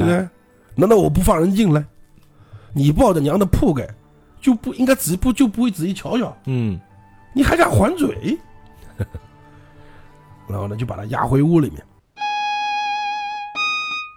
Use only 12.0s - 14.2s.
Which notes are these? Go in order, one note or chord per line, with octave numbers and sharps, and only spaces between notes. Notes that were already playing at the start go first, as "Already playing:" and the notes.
G#5
D#6